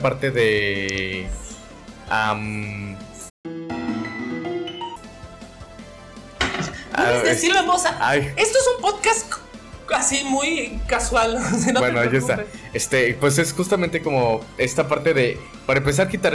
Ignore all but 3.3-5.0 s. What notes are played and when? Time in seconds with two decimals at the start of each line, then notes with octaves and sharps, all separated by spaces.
3.45 E3
3.70 B1
3.88 A2
4.05 B6
4.19 B2
4.30 E3
4.45 F4
4.67 F#7
4.81 A#5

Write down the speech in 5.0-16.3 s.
Puedes decirlo en Esto es un podcast así muy casual. bueno, ahí está. Este, pues es justamente como esta parte de, para empezar, quitar